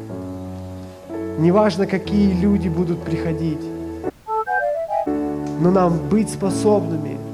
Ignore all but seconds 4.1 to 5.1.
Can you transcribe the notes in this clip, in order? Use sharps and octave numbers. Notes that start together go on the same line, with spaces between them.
A4 A5 E6
B4 F#5 G#5 G6
D5 F5
E5
D#5 E5 G5 G#5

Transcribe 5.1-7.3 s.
но нам быть способными,